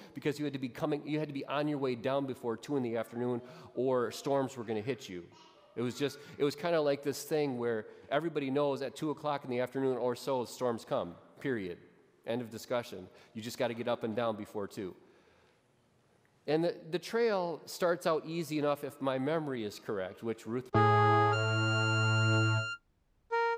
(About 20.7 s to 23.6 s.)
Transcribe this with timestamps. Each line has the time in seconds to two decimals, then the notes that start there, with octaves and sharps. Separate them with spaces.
20.74 A2 G#4
21.32 F6
23.32 A#4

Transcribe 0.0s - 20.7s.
because you had to be coming, you had to be on your way down before two in the afternoon, or storms were going to hit you. It was just, it was kind of like this thing where everybody knows at two o'clock in the afternoon or so storms come. Period. End of discussion. You just got to get up and down before two. And the, the trail starts out easy enough if my memory is correct, which Ruth